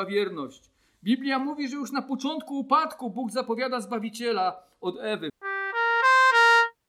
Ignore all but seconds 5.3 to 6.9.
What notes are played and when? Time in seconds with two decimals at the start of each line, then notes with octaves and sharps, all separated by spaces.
5.43 G4
5.73 A#4
6.02 C5
6.32 A#4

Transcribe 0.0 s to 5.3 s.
wierność. Biblia mówi, że już na początku upadku Bóg zapowiada Zbawiciela od Ewy